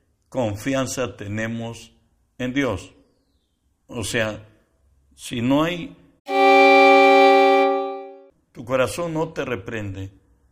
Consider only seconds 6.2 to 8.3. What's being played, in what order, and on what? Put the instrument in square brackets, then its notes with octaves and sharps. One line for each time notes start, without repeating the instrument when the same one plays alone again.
[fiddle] C#4 G4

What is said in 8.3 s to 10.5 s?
tu corazón no te reprende